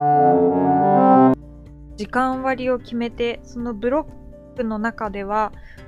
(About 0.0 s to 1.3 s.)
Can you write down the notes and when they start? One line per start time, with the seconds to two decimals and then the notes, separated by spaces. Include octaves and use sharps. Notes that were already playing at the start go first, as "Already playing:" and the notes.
Already playing: D3
0.08 F2
0.26 F#2
0.42 F#2
0.59 D3
0.76 G3
0.93 C4
1.10 C3